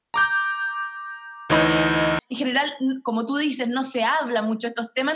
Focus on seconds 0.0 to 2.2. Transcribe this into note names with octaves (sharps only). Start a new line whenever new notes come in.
A#5 D6 G6
D2 E3 D#4 C#5 D#5 B5